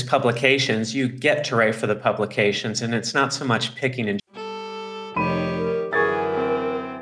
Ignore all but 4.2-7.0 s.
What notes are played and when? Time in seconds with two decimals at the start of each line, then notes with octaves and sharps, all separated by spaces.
4.32 G3 A4
5.16 F1 D#3 G4 C#5 B5 D#7
5.58 A#4
5.93 F#2 D3 E3 G#4 A#4 C#6 G#6 A6
6.34 C4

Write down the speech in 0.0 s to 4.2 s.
publications, you get to write for the publications, and it's not so much picking and